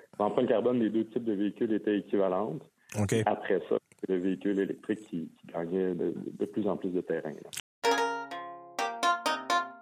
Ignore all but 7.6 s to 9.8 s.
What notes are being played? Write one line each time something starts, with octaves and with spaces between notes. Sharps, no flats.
C#3 A#4
G#4
A#4
F3
A#3 G4
F4
C3 D#4
F4